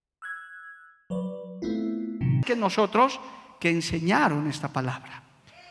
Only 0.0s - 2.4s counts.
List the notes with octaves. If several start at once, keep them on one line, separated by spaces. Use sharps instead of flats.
E6 F#6 G#6
F#3 B4 D5
A3 B3 C4 E4 F4
A2 C3 D#3 F#3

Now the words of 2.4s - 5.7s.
que nosotros que enseñaron esta palabra.